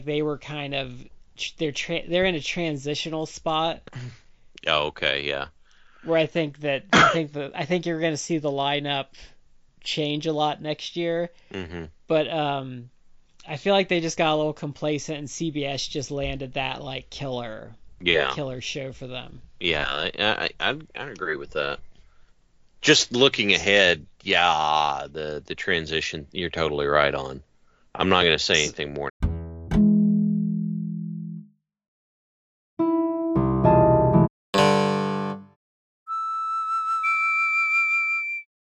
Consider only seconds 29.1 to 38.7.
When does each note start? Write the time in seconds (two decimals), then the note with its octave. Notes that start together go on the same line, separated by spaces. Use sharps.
29.22 E2
29.71 E3 G#3
32.79 E4
33.35 C2
33.63 E1 F4 G#4 D#5 A5
34.13 E3 G#3 A3
34.54 G2 D3
36.08 E6
37.04 D7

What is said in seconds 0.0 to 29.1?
they were kind of they're tra- they're in a transitional spot Oh, okay, yeah, where I think that I think that I think you're going to see the lineup change a lot next year. hmm But um, I feel like they just got a little complacent, and CBS just landed that like killer yeah, killer show for them. yeah. I, I I I agree with that. Just looking ahead, yeah, the the transition. You're totally right on. I'm not going to say anything more